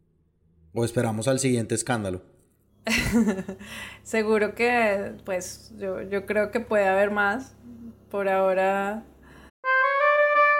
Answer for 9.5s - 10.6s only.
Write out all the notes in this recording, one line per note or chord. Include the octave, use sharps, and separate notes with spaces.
C5
C#5
D5
D5
D5